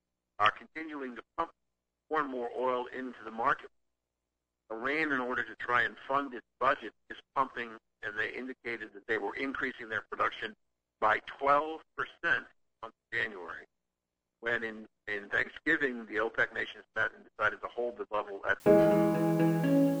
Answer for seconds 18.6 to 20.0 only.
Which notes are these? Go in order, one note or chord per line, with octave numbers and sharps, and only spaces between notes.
E3 G#3
E3
E3
E3
C#4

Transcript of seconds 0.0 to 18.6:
are continuing to pump more and more oil into the market. Iran, in order to try and fund its budget, is pumping, and they indicated that they were increasing their production by 12% on January, when in, in Thanksgiving, the OPEC nations met and decided to hold the level at